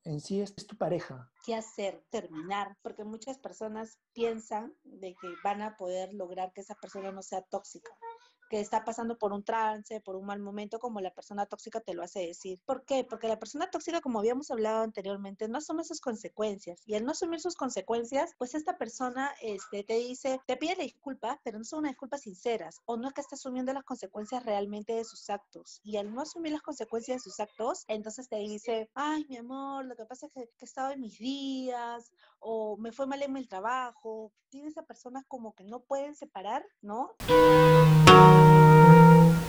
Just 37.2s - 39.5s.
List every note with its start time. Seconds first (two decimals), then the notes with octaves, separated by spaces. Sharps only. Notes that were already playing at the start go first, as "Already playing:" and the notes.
37.30 D#3 B4
38.07 F#3 A#4
38.83 E3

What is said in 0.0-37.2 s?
En sí es, es tu pareja. ¿Qué hacer? Terminar, porque muchas personas piensan de que van a poder lograr que esa persona no sea tóxica que está pasando por un trance, por un mal momento, como la persona tóxica te lo hace decir. ¿Por qué? Porque la persona tóxica, como habíamos hablado anteriormente, no asume sus consecuencias. Y al no asumir sus consecuencias, pues esta persona este, te dice, te pide la disculpa, pero no son unas disculpas sinceras, o no es que está asumiendo las consecuencias realmente de sus actos. Y al no asumir las consecuencias de sus actos, entonces te dice, ay, mi amor, lo que pasa es que, he estado en mis días, o me fue mal en el trabajo. Tienes a personas como que no pueden separar, ¿no?